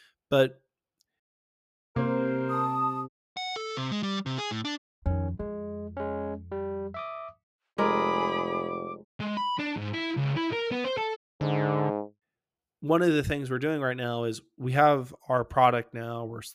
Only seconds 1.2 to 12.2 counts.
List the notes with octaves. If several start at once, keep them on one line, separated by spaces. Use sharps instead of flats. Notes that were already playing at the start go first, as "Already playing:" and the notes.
C3 A#3 A#4 C5
A5 D#6
F#5
A4
C3
G#3
G3
C3
G#4
A2
D4
F2 D#3 C#4
F2 G#3
G#3 C#4
G3
E5 D6 D#6
F1 G#3 G#4 A#4 B5 D6
G#3
B5
D4
G#2
E4
C#2
E4
A#4
B3
C5
A4
G#2 D3